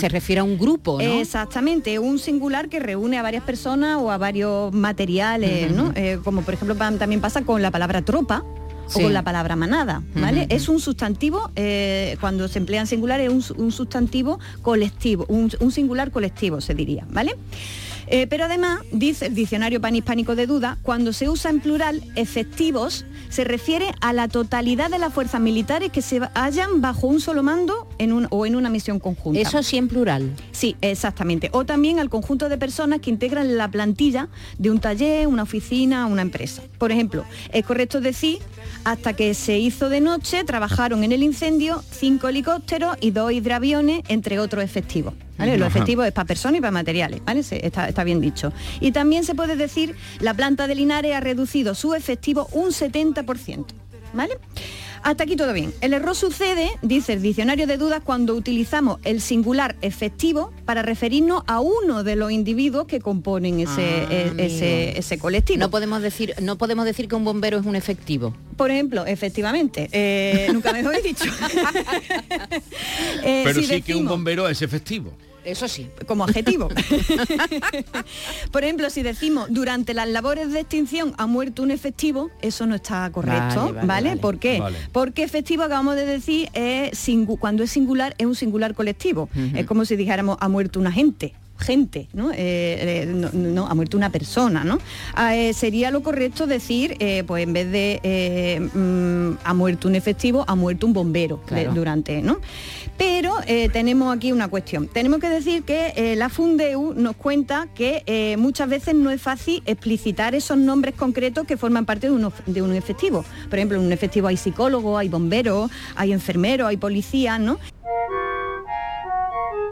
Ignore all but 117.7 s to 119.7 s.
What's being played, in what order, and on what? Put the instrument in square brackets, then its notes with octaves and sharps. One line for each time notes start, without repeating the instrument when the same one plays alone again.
[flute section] A#4 F5
F4 G4 B4 C#6
F5 G5 G#5 A#5
F#4
A#4 F5 C#6
G#4 A5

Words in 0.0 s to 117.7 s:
se refiere a un grupo, ¿no? Exactamente, un singular que reúne a varias personas o a varios materiales. ¿no? Eh, como por ejemplo también pasa con la palabra tropa. Sí. O con la palabra manada, ¿vale? Es un sustantivo, eh, cuando se emplea en singular es un, su- un sustantivo colectivo, un, un singular colectivo se diría, ¿vale? Eh, pero además, dice el diccionario panhispánico de duda, cuando se usa en plural, efectivos, se refiere a la totalidad de las fuerzas militares que se hallan bajo un solo mando en un- o en una misión conjunta. Eso sí en plural. Sí, exactamente. O también al conjunto de personas que integran la plantilla de un taller, una oficina, una empresa. Por ejemplo, es correcto decir Hasta que se hizo de noche, trabajaron en el incendio cinco helicópteros y dos hidroaviones, entre otros efectivos. ¿vale? Los efectivos es para personas y para materiales, ¿vale? Se- está, está bien dicho. Y también se puede decir, la planta de Linares ha reducido su efectivo un 70%. ¿Vale? Hasta aquí todo bien. El error sucede, dice el diccionario de dudas, cuando utilizamos el singular efectivo para referirnos a uno de los individuos que componen ese, Ah, e- ese, ese colectivo. No podemos decir, no podemos decir que un bombero es un efectivo. Por ejemplo, efectivamente, eh, nunca mejor dicho. Eh, Pero si sí que un bombero es efectivo. Eso sí. como adjetivo. Por ejemplo, si decimos durante las labores de extinción ha muerto un efectivo, eso no está correcto, Vale, ¿vale? vale, vale. ¿Por qué? Porque efectivo, acabamos de decir, es cuando es singular, es un singular colectivo. Es como si dijéramos ha muerto una gente gente, ¿no? Eh, eh, no, no, ha muerto una persona, ¿no? Ah, eh, sería lo correcto decir, eh, pues en vez de mm, ha muerto un efectivo, ha muerto un bombero de- durante, ¿no? Pero tenemos aquí una cuestión. Tenemos que decir que la Fundeu nos cuenta que muchas veces no es fácil explicitar esos nombres concretos que forman parte de un, of- de un efectivo. Por ejemplo, en un efectivo hay psicólogos, hay bomberos, hay enfermeros, hay policías, ¿no?